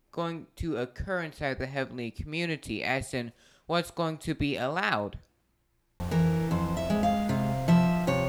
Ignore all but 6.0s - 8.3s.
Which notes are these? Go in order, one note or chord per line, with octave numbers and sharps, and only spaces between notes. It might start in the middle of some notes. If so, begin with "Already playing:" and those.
Already playing: F2
E3 A#4
F2 C5
E5
G#3
F5
C3 F5
F3 E5
C3 C#5